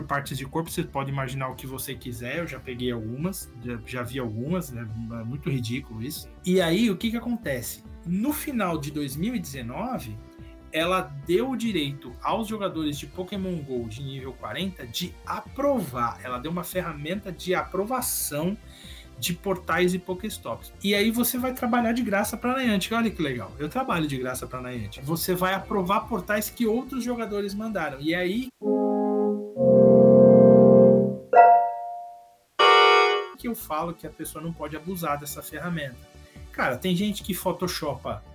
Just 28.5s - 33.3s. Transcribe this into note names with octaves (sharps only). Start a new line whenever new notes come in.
G#3 C4 G#4
F2 C3 G3 A#3 C5
B4 D5 F5 A#5
F#4 G#4 A#4 B4 D5